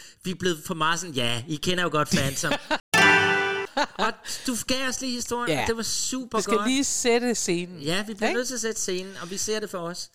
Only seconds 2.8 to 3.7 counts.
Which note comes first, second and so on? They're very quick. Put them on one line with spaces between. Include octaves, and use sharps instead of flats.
A4 G4 B4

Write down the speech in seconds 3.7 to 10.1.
og du gav os lige historien, Ja. og det var super Vi skal godt. lige sætte scenen. Ja, vi bliver Ikke? nødt til at sætte scenen, og vi ser det for os.